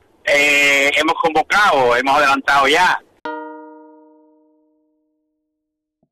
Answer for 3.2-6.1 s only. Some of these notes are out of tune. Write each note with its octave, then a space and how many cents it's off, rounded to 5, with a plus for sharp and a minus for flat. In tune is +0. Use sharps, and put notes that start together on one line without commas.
D#4 -25 A#4 +25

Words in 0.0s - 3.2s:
eh, hemos convocado, hemos adelantado ya